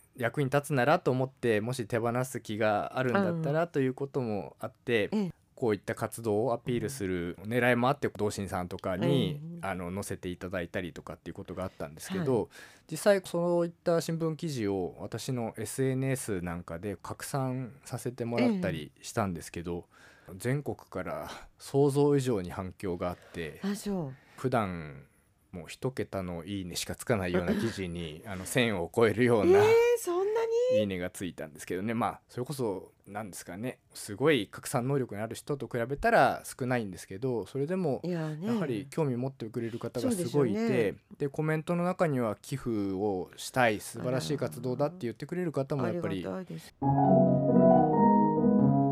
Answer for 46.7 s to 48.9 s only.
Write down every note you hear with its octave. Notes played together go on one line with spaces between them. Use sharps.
C#3 G#5
F#5
F#3 E5
B3
C#3 D#5
D#5
F#3 B3
E5
D#3 F#5
G#3 B3 A#5
D#3
G#3 B3
C#3